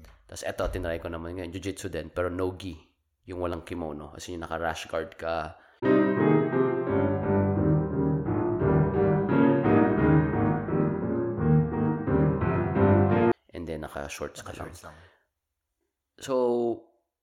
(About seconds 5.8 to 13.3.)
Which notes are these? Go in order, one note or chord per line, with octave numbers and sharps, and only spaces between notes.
C3 G3 C4 D#4
C3 D#3 A#3 D#4 G#4
C3 F3 C4 G4
G1 G2 G3 C#4
G1 G2 G3
D#2 D#3 G3 C4
D#2 C#3 G3 C#4
A#1 G#2 F3
F1 D#2 C#3 G3
G#1 G#2 G3
C#3 F3 A#3 C#4
A#1 G#2 G3 A#3 D#4
D#2 C#3 G#3 D#4
G#1 G#2 D#3 A#3
F2 D#3 G3 A#3
A#2 F3 G#3 C#4
D#2 D#3 A#3
G#2 D#3 A#3 D#4
D#2 C#3 G3 C4
G1 F2 C3
G1 G2 G3 C4 F4
A#2 F3 A#3 F4